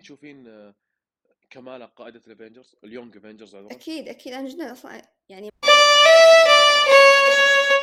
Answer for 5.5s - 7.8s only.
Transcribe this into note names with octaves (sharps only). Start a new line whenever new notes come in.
D5
E5
D5
C#5
C#5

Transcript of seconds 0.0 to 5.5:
تشوفين آه، كمالا قائدة ال Avengers ال Young Avengers عذرا؟ أكيد أكيد. أنا جدا أصلا يعني